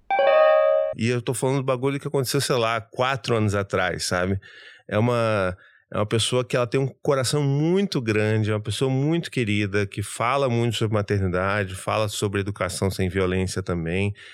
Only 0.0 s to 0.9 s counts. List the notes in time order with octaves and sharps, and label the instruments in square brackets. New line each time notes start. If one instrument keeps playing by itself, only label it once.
[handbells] G5
C#5
D#5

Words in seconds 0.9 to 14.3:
E eu tô falando do bagulho que aconteceu, sei lá, quatro anos atrás, sabe? É uma. É uma pessoa que ela tem um coração muito grande, é uma pessoa muito querida, que fala muito sobre maternidade, fala sobre educação sem violência também.